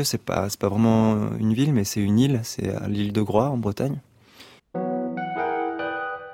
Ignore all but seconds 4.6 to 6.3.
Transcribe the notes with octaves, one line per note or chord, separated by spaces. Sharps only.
E3 F#3 B3
F#5
E4 G#4 A#4 F#5 G5
B4 D5 G5 D#6 F#6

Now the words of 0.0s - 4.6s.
C'est pas c'est pas vraiment une ville, mais c'est une île. C'est à l'île de Groix en Bretagne.